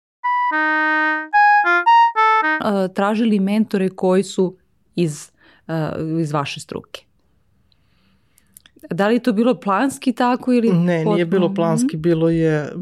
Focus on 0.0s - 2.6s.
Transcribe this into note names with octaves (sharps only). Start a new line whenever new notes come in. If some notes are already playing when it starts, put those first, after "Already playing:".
B5
D#4
G#5
F4
A#5
A4
D#4